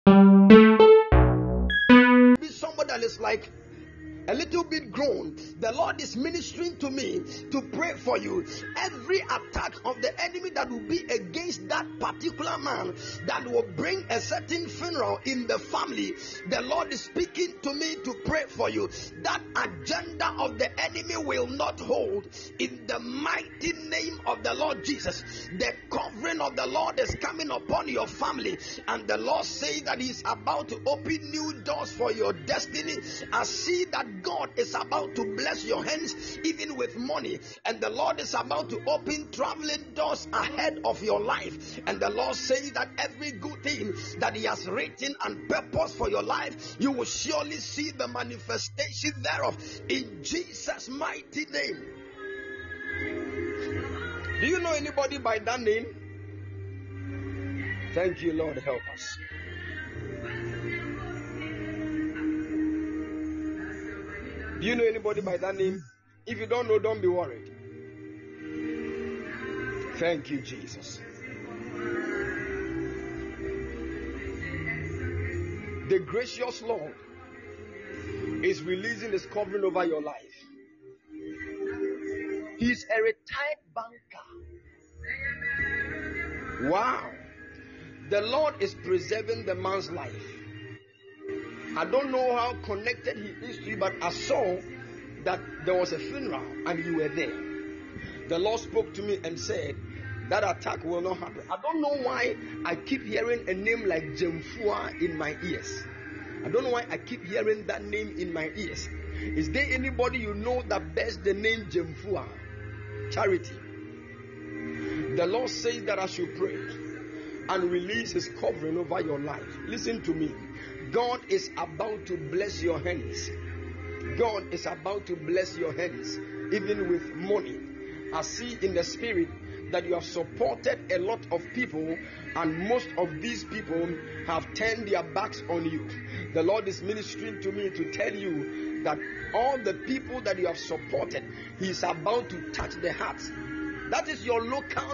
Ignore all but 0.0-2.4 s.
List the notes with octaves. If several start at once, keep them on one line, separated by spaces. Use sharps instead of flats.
G3
A3
A4
B1
G#6
B3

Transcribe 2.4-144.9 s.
be somebody that is like a little bit grown. The Lord is ministering to me to pray for you. Every attack of the enemy that will be against that particular man that will bring a certain funeral in the family, the Lord is speaking to me to pray for you. That agenda of the enemy will not hold in the mighty name of the Lord Jesus. The covering of the Lord is coming upon your family, and the Lord says that He's about to open new doors for your destiny. I see that God is about to bless your hands even with money, and the Lord is about to open traveling doors ahead of your life. And the Lord says that every good thing that He has written and purpose for your life, you will surely see the manifestation thereof in Jesus' mighty name. Do you know anybody by that name? Thank you, Lord. Help us. Do you know anybody by that name? If you don't know, don't be worried. Thank you, Jesus. The gracious Lord is releasing his covering over your life. He's a retired banker. Wow. The Lord is preserving the man's life. I don't know how connected he is to you, but I saw that there was a funeral and you were there. The Lord spoke to me and said, That attack will not happen. I don't know why I keep hearing a name like Jemfua in my ears. I don't know why I keep hearing that name in my ears. Is there anybody you know that bears the name Jemfua? Charity. The Lord says that I should pray and release His covering over your life. Listen to me. God is about to bless your hands. God is about to bless your hands, even with money. I see in the spirit that you have supported a lot of people, and most of these people have turned their backs on you. The Lord is ministering to me to tell you that all the people that you have supported, He is about to touch the hearts. That is your local